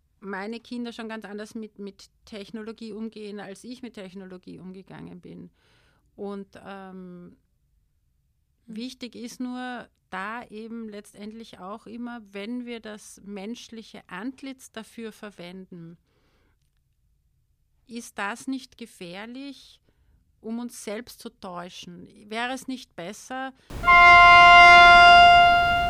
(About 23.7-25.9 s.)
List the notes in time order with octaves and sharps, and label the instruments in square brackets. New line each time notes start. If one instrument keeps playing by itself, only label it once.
[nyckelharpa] F5 [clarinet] C6